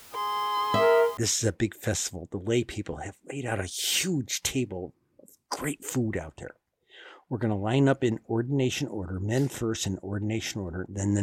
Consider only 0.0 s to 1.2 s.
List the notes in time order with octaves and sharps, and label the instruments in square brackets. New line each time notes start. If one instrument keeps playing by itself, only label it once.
[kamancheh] G#4 C6
[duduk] A#4 [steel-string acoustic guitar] E5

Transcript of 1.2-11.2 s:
This is a big festival. The lay people have laid out a huge table of great food out there. We're going to line up in ordination order, men first in ordination order, then the